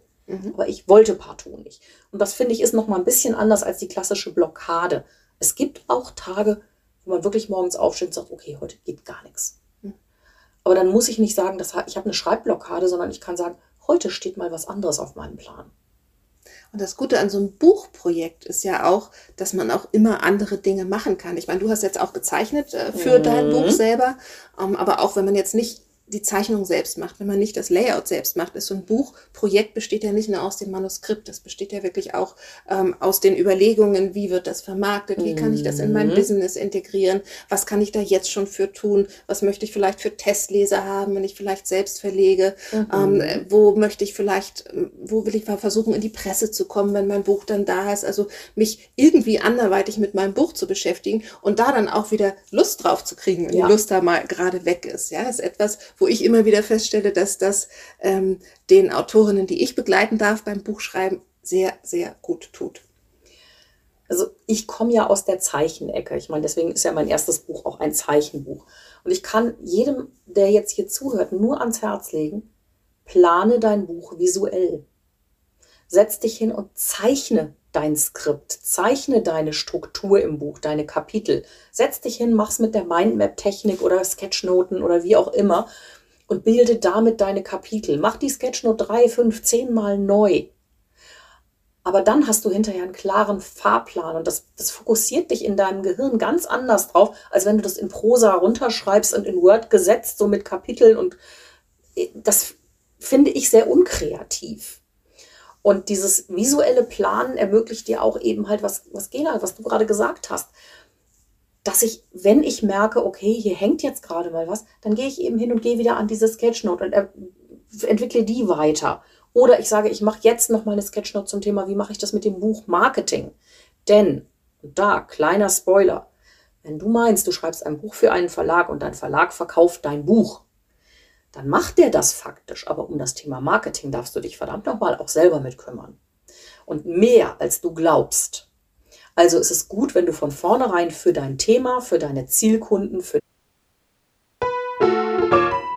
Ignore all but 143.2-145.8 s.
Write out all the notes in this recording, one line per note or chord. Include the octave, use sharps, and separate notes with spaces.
B4
A3 F4 F#4 A4
F4 A4
D#2 F4 C#5 D6 E7
B5